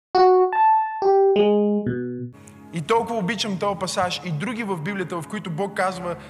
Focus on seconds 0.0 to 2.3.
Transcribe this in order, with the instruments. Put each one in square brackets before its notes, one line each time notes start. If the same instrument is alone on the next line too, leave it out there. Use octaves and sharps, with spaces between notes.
[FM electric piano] F#4
A5
G4
G#3
B2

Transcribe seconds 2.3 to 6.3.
И толкова обичам този пасаж и други в Библията, в които Бог казва